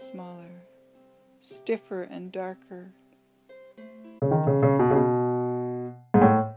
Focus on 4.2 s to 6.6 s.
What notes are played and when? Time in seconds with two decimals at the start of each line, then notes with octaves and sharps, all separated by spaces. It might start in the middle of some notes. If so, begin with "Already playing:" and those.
4.22 C#3
4.31 D#3
4.47 C#3
4.63 C#3
4.79 B2
4.90 C#3
4.95 B2
6.14 G#2
6.21 A2